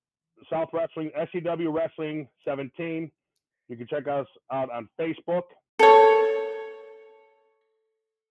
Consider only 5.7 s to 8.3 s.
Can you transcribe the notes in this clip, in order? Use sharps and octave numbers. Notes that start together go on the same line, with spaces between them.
A4 C#5